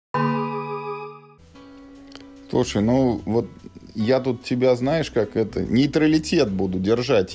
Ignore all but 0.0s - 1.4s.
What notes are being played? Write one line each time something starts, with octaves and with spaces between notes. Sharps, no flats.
D3 A#3 G#4 B5 C6 D6 D#6